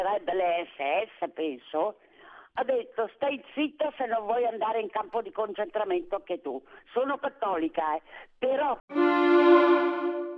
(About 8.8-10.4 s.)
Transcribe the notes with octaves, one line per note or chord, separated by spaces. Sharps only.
D4 F4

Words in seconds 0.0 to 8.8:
era delle SS, penso? ha detto stai zitta se non vuoi andare in campo di concentramento anche tu. Sono cattolica, eh. però